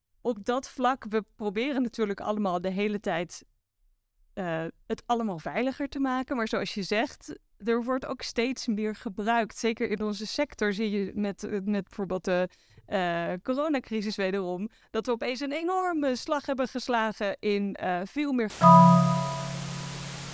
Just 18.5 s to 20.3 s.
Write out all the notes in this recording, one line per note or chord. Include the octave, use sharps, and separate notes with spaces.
C#3 F3 E5 B5 D#6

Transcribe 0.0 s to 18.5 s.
op dat vlak, we proberen natuurlijk allemaal de hele tijd uh, het allemaal veiliger te maken. Maar zoals je zegt, er wordt ook steeds meer gebruikt. Zeker in onze sector zie je met, met bijvoorbeeld de uh, coronacrisis wederom, dat we opeens een enorme slag hebben geslagen in uh, veel meer